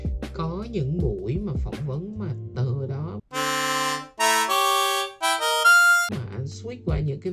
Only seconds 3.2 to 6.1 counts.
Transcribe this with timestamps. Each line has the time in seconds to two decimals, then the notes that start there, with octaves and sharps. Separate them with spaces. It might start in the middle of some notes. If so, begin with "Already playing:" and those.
3.34 D3 C4
4.20 A3 E4 A#5
4.49 G4 C#5
5.23 E4 G5
5.40 A#4 D#5
5.65 F5 F6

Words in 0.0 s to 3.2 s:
Có những buổi mà phỏng vấn mà từ đó